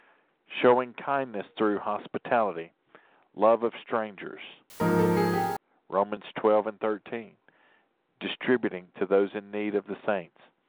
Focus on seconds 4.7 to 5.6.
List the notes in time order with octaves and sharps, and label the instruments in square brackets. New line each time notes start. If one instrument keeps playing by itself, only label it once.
[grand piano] G#2 F3 A#3 [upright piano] A#4
[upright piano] A4
G#4
G4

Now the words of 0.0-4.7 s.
Showing kindness through hospitality, love of strangers,